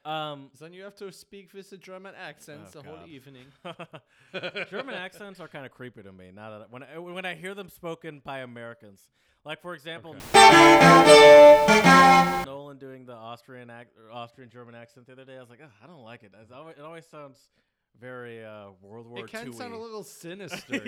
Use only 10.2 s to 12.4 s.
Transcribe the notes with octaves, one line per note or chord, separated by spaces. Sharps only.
A3 G4 A4
D3 E4
E3 C4
D4 A4 D5
G#3
F3 C4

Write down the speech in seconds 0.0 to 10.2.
Um, then you have to speak with the German accents Oh, the whole evening. German accents are kind of creepy to me. Now that when I, when I hear them spoken by Americans, like for example, Okay.